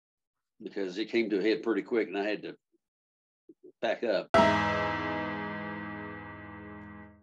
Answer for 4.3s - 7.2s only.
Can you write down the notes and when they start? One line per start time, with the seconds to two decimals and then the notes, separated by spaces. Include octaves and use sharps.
4.34 E2 G#2 E5 A#5